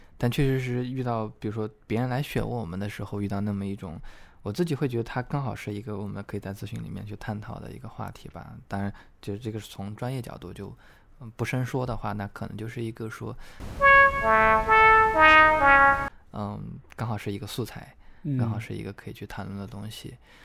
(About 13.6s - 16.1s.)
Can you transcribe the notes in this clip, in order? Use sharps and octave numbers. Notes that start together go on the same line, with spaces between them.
C#5
A3
A4
D#4
C#4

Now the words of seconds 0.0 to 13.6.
但确实是遇到比如说别人来选我们的时候，遇到那么一种。我自己会觉得它刚好是一个我们可以在咨询里面去探讨的一个话题吧。当然，就是这个是从专业角度就不深说的话，那可能就是一个说，